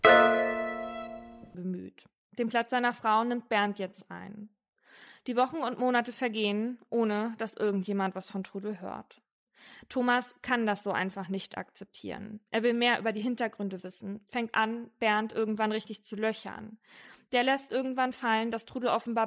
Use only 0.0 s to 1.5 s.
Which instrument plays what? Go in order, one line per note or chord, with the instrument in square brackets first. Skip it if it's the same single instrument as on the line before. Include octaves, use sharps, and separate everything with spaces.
[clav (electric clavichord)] A#3 F4 [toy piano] A4 C5 D#5 [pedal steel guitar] E5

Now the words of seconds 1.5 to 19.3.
bemüht. Den Platz seiner Frau nimmt Bernd jetzt ein. Die Wochen und Monate vergehen, ohne dass irgendjemand was von Trudel hört. Thomas kann das so einfach nicht akzeptieren. Er will mehr über die Hintergründe wissen, fängt an, Bernd irgendwann richtig zu löchern. Der lässt irgendwann fallen, dass Trudel offenbar